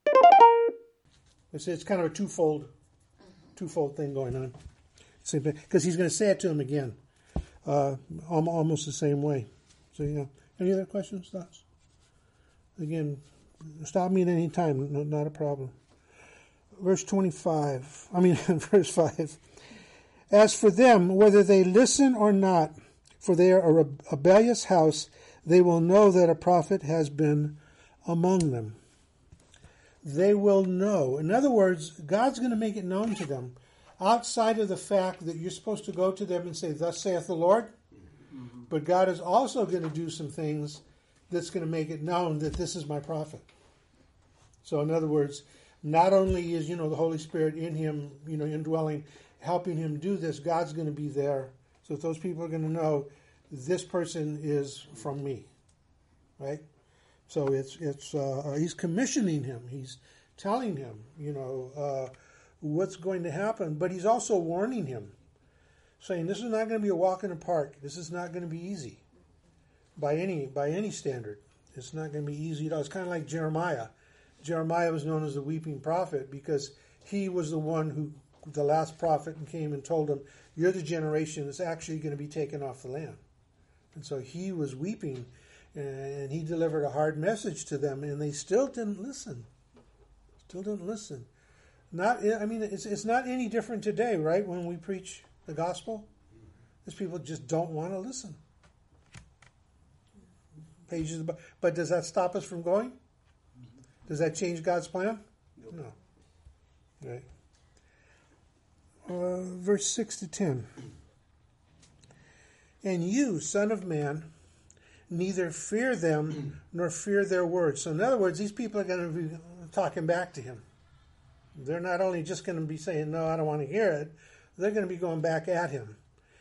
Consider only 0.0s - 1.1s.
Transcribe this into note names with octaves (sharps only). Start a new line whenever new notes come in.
D5
C5
F5
G5
A#4